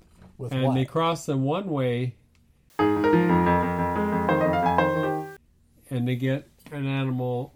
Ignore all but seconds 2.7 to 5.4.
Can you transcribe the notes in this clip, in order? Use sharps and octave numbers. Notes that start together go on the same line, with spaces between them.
G#2 G#4
G#2
A#4
F3
F2
F2
F2
F2
G#3
F2
D#3 C5
F2 D#5
F5
F2 G#5
D#3 C5
D#3
G4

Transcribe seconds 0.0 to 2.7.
With and what? they cross them one way,